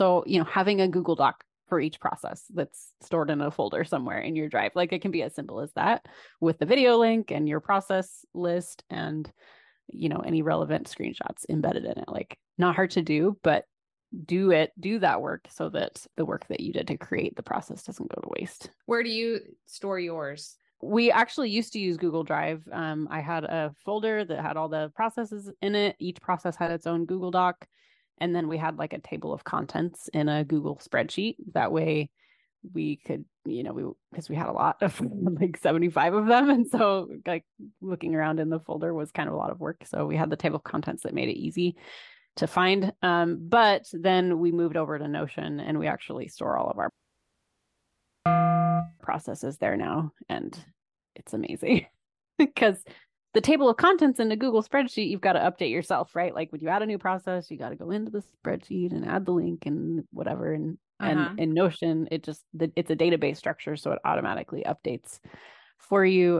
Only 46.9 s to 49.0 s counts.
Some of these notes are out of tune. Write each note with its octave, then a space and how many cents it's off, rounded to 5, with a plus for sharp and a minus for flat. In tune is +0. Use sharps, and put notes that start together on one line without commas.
E3 +0 F5 +0 D6 +35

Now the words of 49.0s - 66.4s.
processes there now. And it's amazing because the table of contents in a Google spreadsheet, you've got to update yourself, right? Like when you add a new process, you got to go into the spreadsheet and add the link and whatever. And Uh-huh. and in Notion, it just the, it's a database structure, so it automatically updates for you.